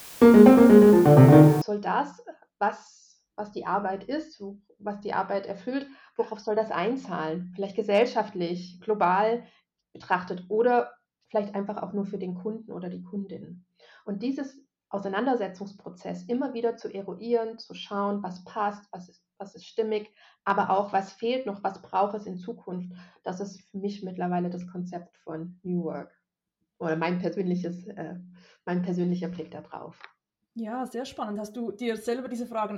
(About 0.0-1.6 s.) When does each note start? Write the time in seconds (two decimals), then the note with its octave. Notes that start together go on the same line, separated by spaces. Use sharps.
0.21 A#3
0.34 G#3
0.46 C4
0.57 A#3
0.69 G#3
0.82 G#3
0.92 F3
1.05 D3
1.17 C3
1.28 D3
1.32 D#3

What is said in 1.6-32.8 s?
soll das, was, was die Arbeit ist, was die Arbeit erfüllt, worauf soll das einzahlen? Vielleicht gesellschaftlich, global betrachtet oder vielleicht einfach auch nur für den Kunden oder die Kundin. Und dieses Auseinandersetzungsprozess immer wieder zu eruieren, zu schauen, was passt, was ist, was ist stimmig, aber auch, was fehlt noch, was braucht es in Zukunft. Das ist für mich mittlerweile das Konzept von New Work oder mein persönliches, äh, mein persönlicher Blick darauf. Ja, sehr spannend. Hast du dir selber diese Fragen